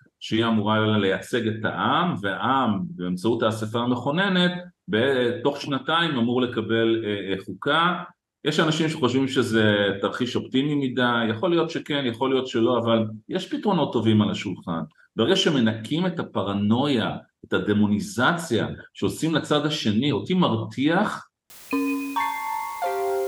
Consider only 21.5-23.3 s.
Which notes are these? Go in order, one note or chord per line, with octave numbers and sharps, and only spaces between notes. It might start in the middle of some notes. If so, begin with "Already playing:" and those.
C#4 D#7
A5 A#5 C#6 C7
G4 C5 F5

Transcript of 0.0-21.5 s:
שהיא אמורה לייצג את העם, והעם באמצעות האספה המכוננת בתוך שנתיים אמור לקבל אה, אה, חוקה. יש אנשים שחושבים שזה תרחיש אופטימי מדי, יכול להיות שכן, יכול להיות שלא, אבל יש פתרונות טובים על השולחן. ברגע שמנקים את הפרנויה, את הדמוניזציה שעושים לצד השני, אותי מרתיח